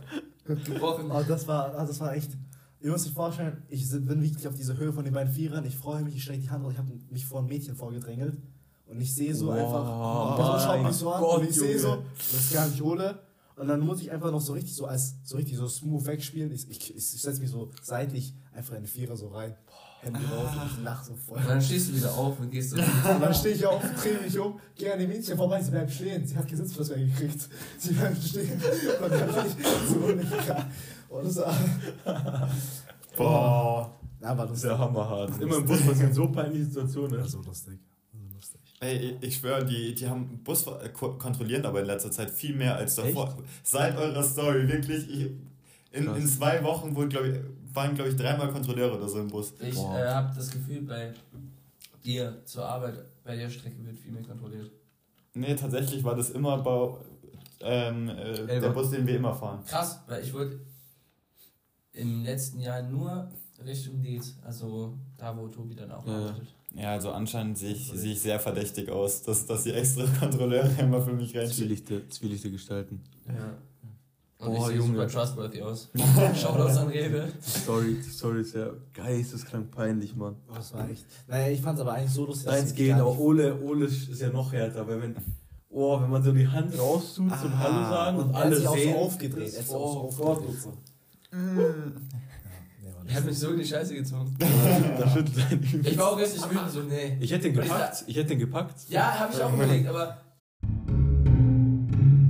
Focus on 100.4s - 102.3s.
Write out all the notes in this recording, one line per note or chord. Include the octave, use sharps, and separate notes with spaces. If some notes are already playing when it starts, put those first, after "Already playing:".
A2
C#2 C#3
B2 C4
A2 C#3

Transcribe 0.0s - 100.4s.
gebrochen. Oh, das war, ah, das war echt. Ihr müsst euch vorstellen, ich bin wirklich auf diese Höhe von den beiden Vierern. Ich freue mich, ich strecke die Hand raus. Ich habe mich vor ein Mädchen vorgedrängelt. Und ich sehe so Wow, einfach, Person schaut mich so an Gott, und ich sehe so, das ist gar nicht Ole. Und dann muss ich einfach noch so richtig so als so richtig so smooth wegspielen. Ich, ich, ich setze mich so seitlich einfach in den Vierer so rein. Hände raus und ich lach so voll. Und dann stehst du wieder auf und gehst so. Und dann stehe ich auf, drehe mich um, gehe an die Mädchen vorbei, sie bleibt stehen. Sie hat Gesichtsplatz mehr gekriegt. Sie bleibt stehen. Und dann bin ich so ungegangen. Und das war, Boah. ja, war lustig. ja hammerhart. Immer im Bus passieren so peinliche Situationen. ne? so lustig. Lustig. Ey, ich schwöre, die, die haben Bus ko- kontrollieren aber in letzter Zeit viel mehr als davor. Seit eurer Story, wirklich. Ich, in, Krass. in zwei Wochen wurden, glaub ich, waren, glaube ich, dreimal Kontrolleure oder so im Bus. Ich äh, habe das Gefühl, bei dir zur Arbeit, bei der Strecke wird viel mehr kontrolliert. Nee, tatsächlich war das immer bei ähm, äh, der. Bus, den wir immer fahren. Krass, weil ich wurde im letzten Jahr nur Richtung Dietz, also da, wo Tobi dann auch ja. arbeitet. Ja, also anscheinend sehe ich, sehe ich sehr verdächtig aus, dass, dass die extra Kontrolleure immer für mich reinschicken. Zwielichte, Zwielichte gestalten. Ja. Und Oh, ich Junge. super trustworthy aus. Shoutouts an Rewe. Die Story, die Story ist ja geisteskrank peinlich, Mann. Oh, das war echt. Naja, ich fand's aber eigentlich so lustig. ich geht, aber Ole, Ole ist ja noch härter, weil wenn, oh, wenn man so die Hand raustut zum Ah, Hallo sagen und, und er hat alle sich auch so sehen. aufgedreht, er hat sich auch so oh aufgedreht. Gott, War Er hat mich so in die Scheiße gezogen. da schüttelt ein Ich war auch richtig wütend, so, nee. Ich hätte den gepackt, ich hätte den gepackt. Ja, habe ich auch überlegt, aber